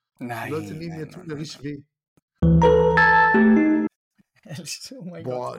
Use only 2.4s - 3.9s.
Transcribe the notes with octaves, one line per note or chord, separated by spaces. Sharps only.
D2 E3
A4 B4 A#5
A5 E6 G#6 A6
A3 G4
D#4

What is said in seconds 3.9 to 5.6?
Ehrlich, oh mein Boah.